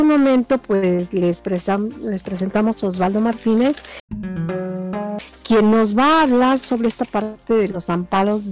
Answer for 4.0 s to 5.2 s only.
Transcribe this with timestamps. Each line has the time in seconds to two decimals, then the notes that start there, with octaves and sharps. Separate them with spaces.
4.11 G#3
4.23 F#3
4.36 E3
4.49 F#3
4.93 G#3